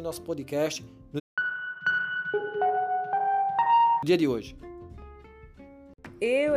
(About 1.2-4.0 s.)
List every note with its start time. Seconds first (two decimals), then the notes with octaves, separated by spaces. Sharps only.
1.38 F#6
1.86 F#6
2.34 G#4
2.62 F#5
3.13 G5
3.59 A#5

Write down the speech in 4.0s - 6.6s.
dia de hoje. Eu